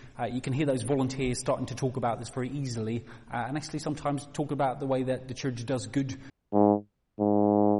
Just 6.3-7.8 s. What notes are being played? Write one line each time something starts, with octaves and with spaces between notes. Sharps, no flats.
G#2
G#2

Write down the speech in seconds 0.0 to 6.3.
Uh, you can hear those volunteers starting to talk about this very easily, uh, and actually sometimes talk about the way that the church does good